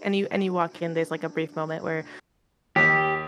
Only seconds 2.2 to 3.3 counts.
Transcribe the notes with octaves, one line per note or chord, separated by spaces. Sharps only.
D#2 G4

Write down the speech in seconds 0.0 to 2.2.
And you and you walk in. There's like a brief moment where